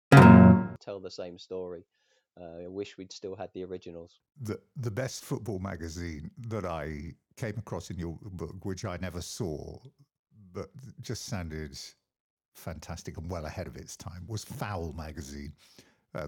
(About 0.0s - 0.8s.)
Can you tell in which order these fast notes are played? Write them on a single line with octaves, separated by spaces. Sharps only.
C#3 F#2 A#2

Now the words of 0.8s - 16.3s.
tell the same story. Uh, I wish we'd still had the originals. The the best football magazine that I came across in your book, which I never saw, but just sounded fantastic and well ahead of its time, was Foul magazine. Uh,